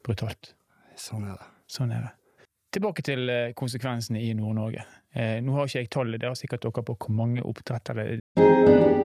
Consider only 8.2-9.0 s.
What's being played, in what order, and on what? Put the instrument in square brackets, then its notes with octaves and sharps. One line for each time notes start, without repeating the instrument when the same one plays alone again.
[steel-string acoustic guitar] C4 D#4 G#4
B3 D4
G4